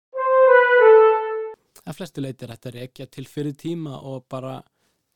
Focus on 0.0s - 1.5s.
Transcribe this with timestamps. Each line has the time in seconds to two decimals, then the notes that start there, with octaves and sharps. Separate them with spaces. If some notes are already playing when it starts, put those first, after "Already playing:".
0.16 C5
0.47 B4
0.78 A4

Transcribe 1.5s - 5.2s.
að flestu leitir þetta er ekki til fyrir tíma og bara